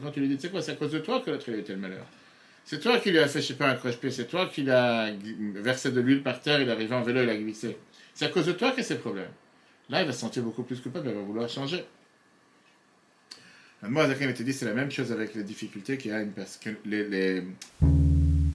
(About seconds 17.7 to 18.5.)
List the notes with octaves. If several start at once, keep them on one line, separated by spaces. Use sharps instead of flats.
D#2 C#3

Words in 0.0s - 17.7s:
Quand tu lui dis, tu sais quoi, c'est à cause de toi que l'autre a eu tel malheur. C'est toi qui lui as fait, je sais pas, un croche-pied, c'est toi qui l'as versé de l'huile par terre, il est arrivé en vélo, il a glissé. C'est à cause de toi que c'est problème. Là, il va se sentir beaucoup plus coupable, il va vouloir changer. Moi, Zaken était dit, c'est la même chose avec les difficultés qu'il a une les, les,